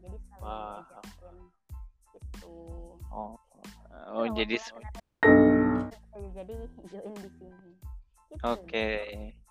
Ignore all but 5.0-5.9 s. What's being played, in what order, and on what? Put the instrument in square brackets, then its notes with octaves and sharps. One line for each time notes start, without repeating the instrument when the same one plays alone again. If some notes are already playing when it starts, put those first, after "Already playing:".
[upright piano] B1 G2 A4 A#6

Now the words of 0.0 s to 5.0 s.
jadi Wah. diajakin gitu Oh, oh Nah, jadi bisa